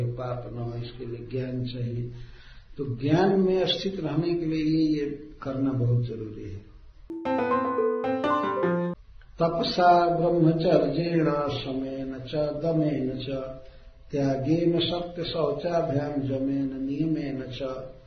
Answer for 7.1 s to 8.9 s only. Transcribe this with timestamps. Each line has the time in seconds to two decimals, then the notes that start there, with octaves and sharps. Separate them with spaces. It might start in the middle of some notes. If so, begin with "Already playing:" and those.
Already playing: E4
7.25 C4 A5
7.38 B3
7.51 C4 C6
7.65 B3
7.78 A4
8.04 C4 G5
8.24 D4
8.30 C6
8.43 G3
8.57 C5
8.63 F3